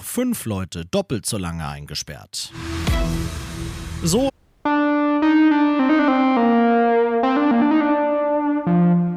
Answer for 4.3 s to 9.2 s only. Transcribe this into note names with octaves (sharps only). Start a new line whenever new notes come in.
D4
D#4
D4
C4
D#4
D4
C4
A#3
C4
D4
A#3
D4
D#4
D4
F3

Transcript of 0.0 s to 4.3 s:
fünf Leute doppelt so lange eingesperrt. So